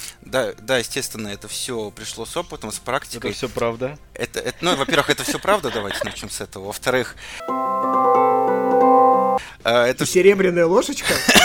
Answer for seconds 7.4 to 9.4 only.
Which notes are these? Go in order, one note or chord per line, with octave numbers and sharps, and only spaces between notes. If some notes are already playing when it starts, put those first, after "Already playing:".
Already playing: E5
C3 C5
G3
C3 D5
C3 C5
B4
C3 A4
C3
G3 B4
C3
B4
C3 C5
C3
G3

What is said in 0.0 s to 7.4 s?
Да, да, естественно, это все пришло с опытом, с практикой. Это все правда? Это, это ну, во-первых, это все правда, давайте начнем с этого. Во-вторых,